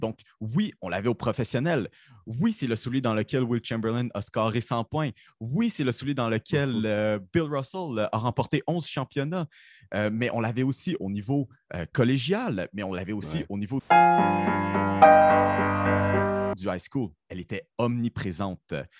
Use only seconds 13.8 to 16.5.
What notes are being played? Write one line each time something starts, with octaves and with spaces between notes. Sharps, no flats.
F3 F5 G#5
G2
G2
G2
G1 D#5 G5
G1
G2
G1
G3